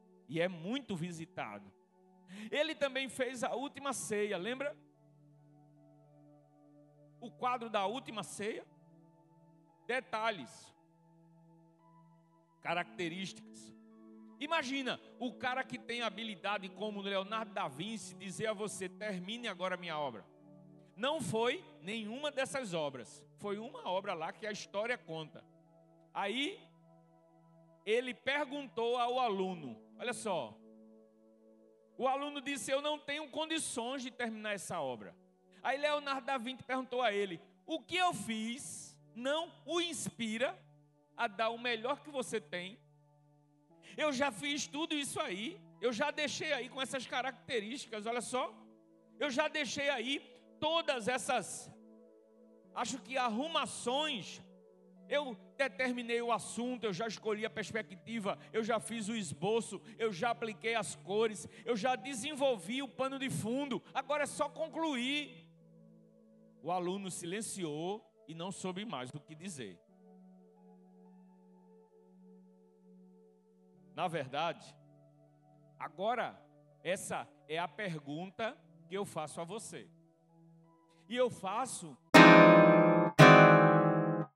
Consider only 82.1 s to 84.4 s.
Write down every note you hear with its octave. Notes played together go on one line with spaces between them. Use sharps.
E3 F3 G#3 C4 D4 D#4
D#3 E3 G#3 C4 F#4 D5